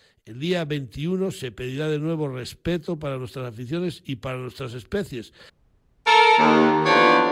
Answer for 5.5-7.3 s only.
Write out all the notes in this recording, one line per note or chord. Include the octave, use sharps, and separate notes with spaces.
A4 A#4
D#2
D3 E3 F3 B3 D4 C#5